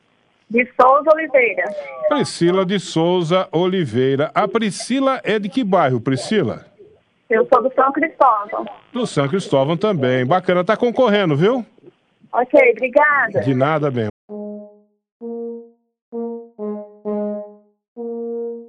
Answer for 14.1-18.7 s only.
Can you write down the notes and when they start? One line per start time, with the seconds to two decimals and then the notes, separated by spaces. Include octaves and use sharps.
14.30 G#3
15.22 A#3
16.13 A#3
16.59 G#3
17.05 G#3
17.97 A#3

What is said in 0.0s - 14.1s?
De Souza Oliveira. Priscila de Souza Oliveira. A Priscila é de que bairro, Priscila? Eu sou do São Cristóvão. Do São Cristóvão também. Bacana, tá concorrendo, viu? Ok, obrigada. De nada, bem.